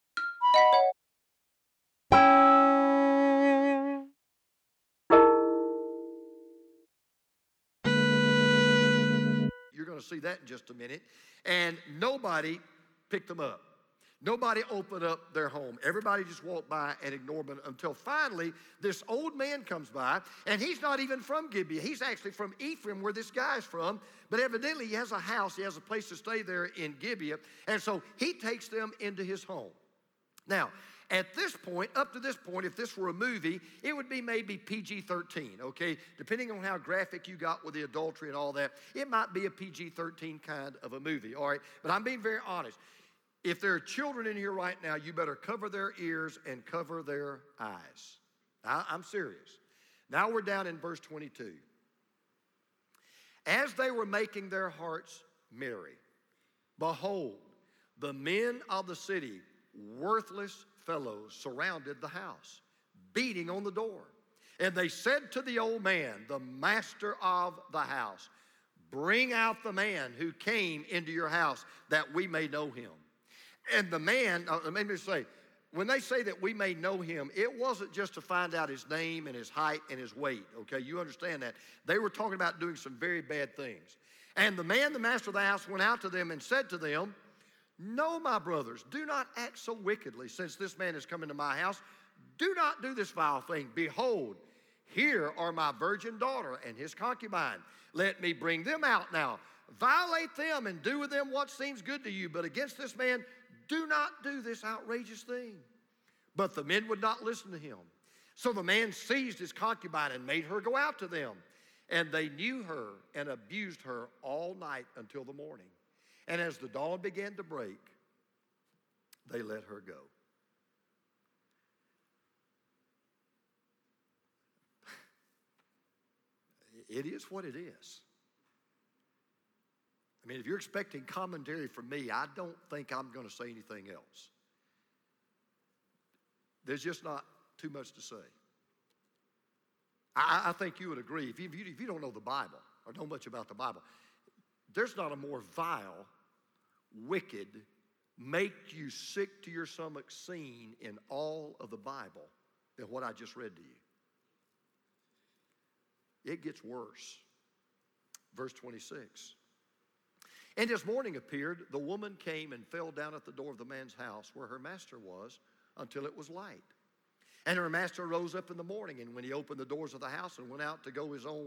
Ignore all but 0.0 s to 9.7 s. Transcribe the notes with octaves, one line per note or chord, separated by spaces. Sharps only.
F6
B5
D#5 F#5 B6
C#5 F#5
C#4 E4 G5
D#4 E4 G#4 A#4 D#5 A5
D3 G#3 A#3 B4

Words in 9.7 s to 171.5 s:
You're going to see that in just a minute. And nobody picked them up. Nobody opened up their home. Everybody just walked by and ignored them until finally this old man comes by, and he's not even from Gibeah. He's actually from Ephraim, where this guy's from. But evidently, he has a house, he has a place to stay there in Gibeah. And so he takes them into his home. Now, at this point, up to this point, if this were a movie, it would be maybe PG 13, okay? Depending on how graphic you got with the adultery and all that, it might be a PG 13 kind of a movie, all right? But I'm being very honest. If there are children in here right now, you better cover their ears and cover their eyes. I, I'm serious. Now we're down in verse 22. As they were making their hearts merry, behold, the men of the city, worthless fellows, surrounded the house, beating on the door. And they said to the old man, the master of the house, Bring out the man who came into your house that we may know him. And the man, uh, let me say, when they say that we may know him, it wasn't just to find out his name and his height and his weight, okay? You understand that. They were talking about doing some very bad things. And the man, the master of the house, went out to them and said to them, No, my brothers, do not act so wickedly, since this man has come into my house. Do not do this vile thing. Behold, here are my virgin daughter and his concubine. Let me bring them out now. Violate them and do with them what seems good to you. But against this man, do not do this outrageous thing. But the men would not listen to him. So the man seized his concubine and made her go out to them. And they knew her and abused her all night until the morning. And as the dawn began to break, they let her go. It is what it is. I mean, if you're expecting commentary from me, I don't think I'm going to say anything else. There's just not too much to say. I, I think you would agree. If you, if you don't know the Bible or know much about the Bible, there's not a more vile, wicked, make you sick to your stomach scene in all of the Bible than what I just read to you. It gets worse. Verse 26. And as morning appeared, the woman came and fell down at the door of the man's house where her master was until it was light. And her master rose up in the morning, and when he opened the doors of the house and went out to go his own